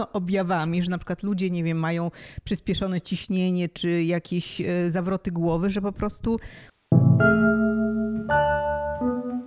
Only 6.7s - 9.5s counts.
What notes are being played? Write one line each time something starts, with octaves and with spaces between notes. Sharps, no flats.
A2 C3 E3
C2 A3 G#4 E5 F6
D2 D5 A5 F#6
B3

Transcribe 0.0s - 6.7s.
objawami, że na przykład ludzie, nie wiem, mają przyspieszone ciśnienie czy jakieś zawroty głowy, że po prostu